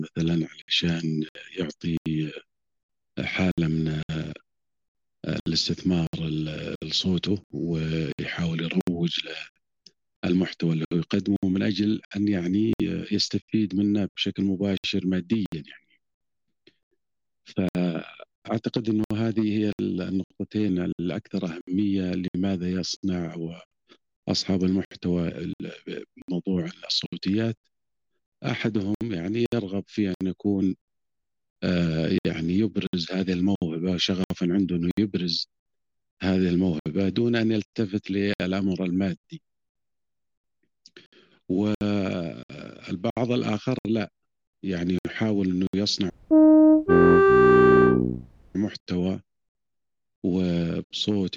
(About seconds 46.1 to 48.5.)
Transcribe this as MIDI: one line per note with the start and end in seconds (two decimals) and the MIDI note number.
46.31 46.77 63
46.89 47.16 41
46.89 47.95 67
47.29 48.25 35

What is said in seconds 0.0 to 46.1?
مثلا علشان يعطي حالة من الاستثمار لصوته ويحاول يروج المحتوى اللي هو يقدمه من أجل أن يعني يستفيد منه بشكل مباشر ماديا يعني. فأعتقد أنه هذه هي النقطتين الأكثر أهمية لماذا يصنع أصحاب المحتوى موضوع الصوتيات أحدهم يعني يرغب في أن يكون آه، يعني يبرز هذه الموهبة شغفا عنده أنه يبرز هذه الموهبة دون أن يلتفت للأمر المادي. والبعض الآخر لا يعني يحاول أنه يصنع